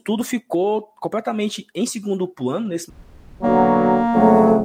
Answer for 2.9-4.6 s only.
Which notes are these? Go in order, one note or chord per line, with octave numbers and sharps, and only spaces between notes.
B2 D3 F#3 A#3
F2 C#3 F#3 A3